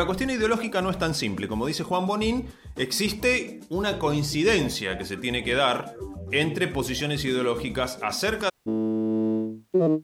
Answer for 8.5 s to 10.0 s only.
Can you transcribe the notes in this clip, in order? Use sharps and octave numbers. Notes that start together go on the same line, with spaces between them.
A2
F#3
E3
D#3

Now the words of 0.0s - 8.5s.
la cuestión ideológica no es tan simple. Como dice Juan Bonín, existe una coincidencia que se tiene que dar entre posiciones ideológicas acerca